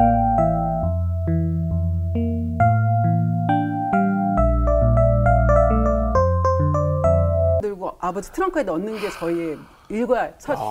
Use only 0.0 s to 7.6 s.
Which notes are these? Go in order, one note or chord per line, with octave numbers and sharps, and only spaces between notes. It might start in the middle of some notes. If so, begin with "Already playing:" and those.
Already playing: A1 A2 A#3 D5 F5 G5
E3 E5
F2
E3
F2
A#3
A2 F5
E3
D4 G5
G3 F5
A#1 E5
D5
A#2
E5
A#1 F5
D5
E5
A3
D5
F2 C5
C5
D3
D5
F2 E5